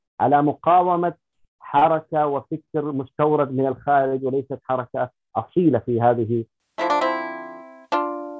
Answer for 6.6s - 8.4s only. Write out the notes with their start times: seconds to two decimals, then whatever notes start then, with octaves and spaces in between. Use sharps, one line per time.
6.78 D3 F3 A3 E4
6.90 D4
7.01 C4 E4
7.92 D4 F4